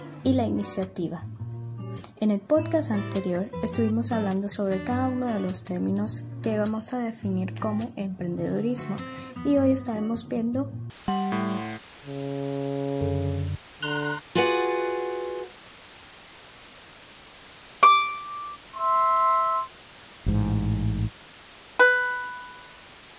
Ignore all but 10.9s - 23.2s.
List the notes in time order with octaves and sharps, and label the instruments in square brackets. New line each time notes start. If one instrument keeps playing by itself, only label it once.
[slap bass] G3 [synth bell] F#5 C6
[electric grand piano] A2
[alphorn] C#3
[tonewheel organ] F#2 D3
[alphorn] D3 [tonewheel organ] A#5 C6 F#6
[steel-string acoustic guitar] F4 F#4 G#4 B4 D5 F#5
[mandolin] D6
[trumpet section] E5 C6
[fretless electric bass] A1 G#2
[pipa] B4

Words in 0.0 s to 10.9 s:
y la iniciativa. En el podcast anterior estuvimos hablando sobre cada uno de los términos que vamos a definir como emprendedurismo y hoy estaremos viendo